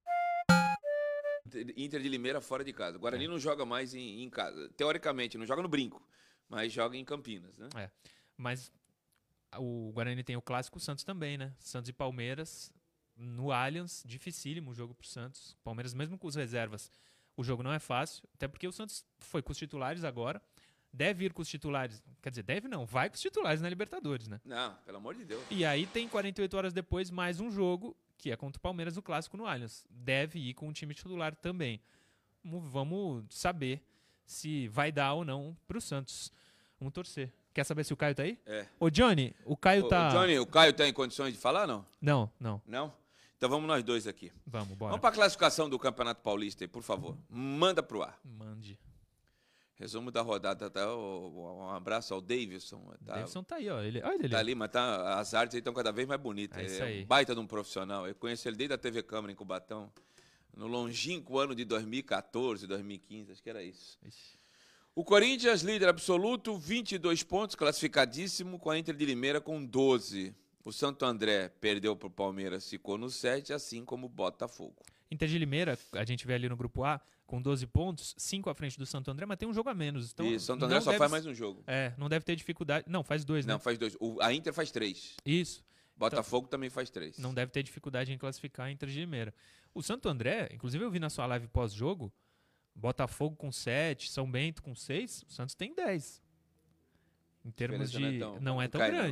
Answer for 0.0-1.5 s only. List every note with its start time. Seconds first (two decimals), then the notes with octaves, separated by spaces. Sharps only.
0.08 F5
0.49 F3 G#5 F6
0.84 D5
1.23 D5